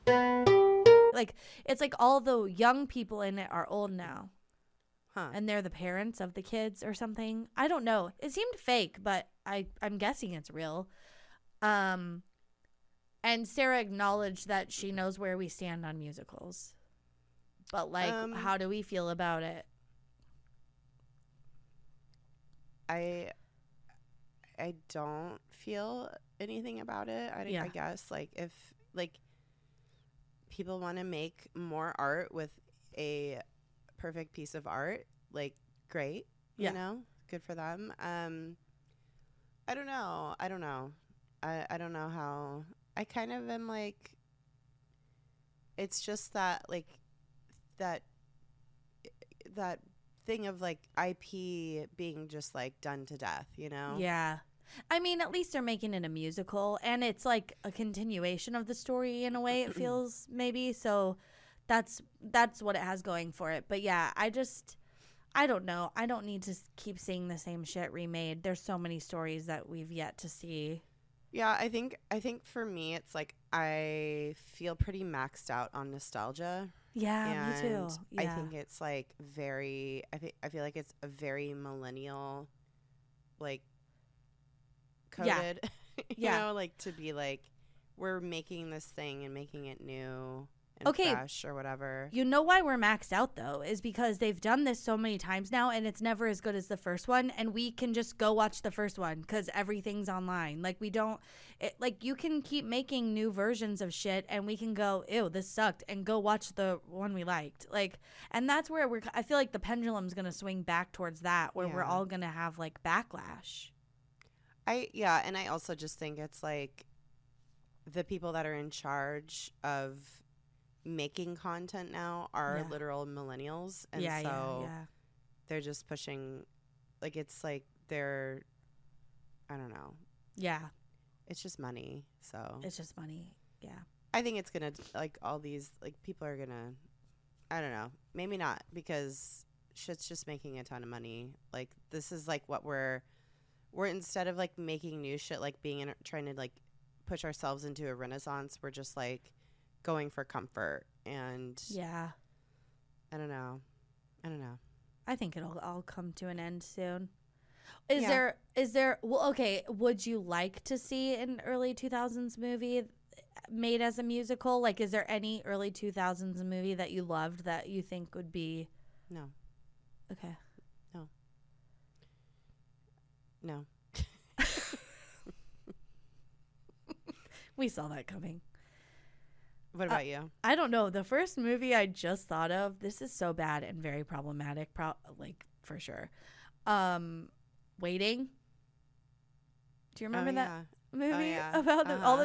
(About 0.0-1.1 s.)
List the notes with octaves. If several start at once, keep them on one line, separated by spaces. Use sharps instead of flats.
B3
G4
A#4